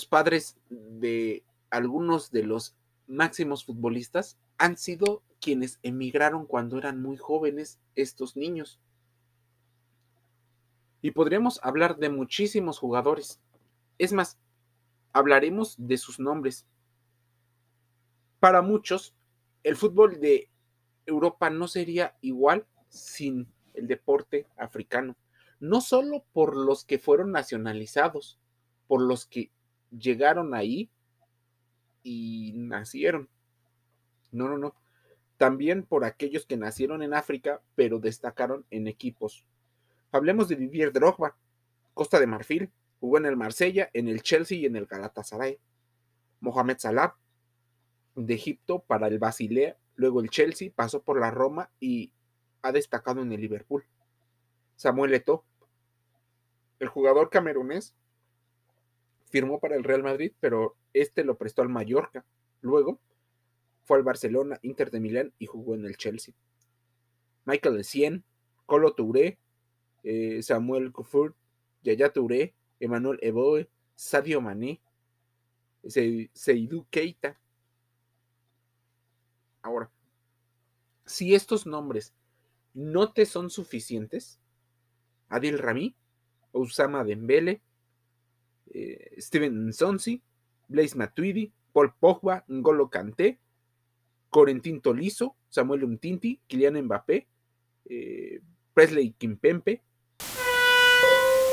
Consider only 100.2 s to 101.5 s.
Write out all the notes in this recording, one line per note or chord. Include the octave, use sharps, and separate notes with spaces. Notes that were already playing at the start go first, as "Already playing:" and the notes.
B4
C5